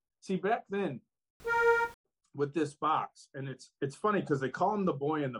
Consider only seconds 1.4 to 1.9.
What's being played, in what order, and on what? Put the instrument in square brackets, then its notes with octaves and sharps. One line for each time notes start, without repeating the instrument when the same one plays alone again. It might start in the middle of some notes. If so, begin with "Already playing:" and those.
[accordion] A#4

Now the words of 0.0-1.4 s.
see back then